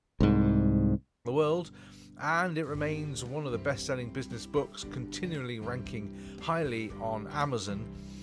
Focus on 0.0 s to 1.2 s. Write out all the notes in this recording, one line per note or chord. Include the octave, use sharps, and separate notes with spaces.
C2 G#2